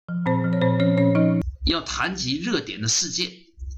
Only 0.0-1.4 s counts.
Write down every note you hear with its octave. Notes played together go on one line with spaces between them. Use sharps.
F3
A#2 C4 C5
F3
C#5
A#2 C4 C5
F3 C#4 C#5
A#2 C#4 C#5
F3 D#4 D#5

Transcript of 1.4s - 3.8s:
要谈及热点的事件，